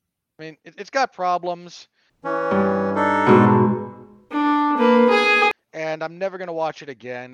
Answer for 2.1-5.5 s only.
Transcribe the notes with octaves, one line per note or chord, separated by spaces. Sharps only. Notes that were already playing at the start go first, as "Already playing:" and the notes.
E3 C#4
G2
D4 D#4 A4
G#2 B2
D4
A#3 B4
G#4 G#5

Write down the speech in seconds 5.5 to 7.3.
and I'm never going to watch it again.